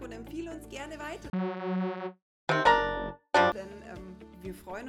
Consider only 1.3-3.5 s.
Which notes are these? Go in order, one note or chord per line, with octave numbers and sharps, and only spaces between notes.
F#3
C3 D#3 C4
F#1 D4 A#4 A#5
F#2 F3 G3 D4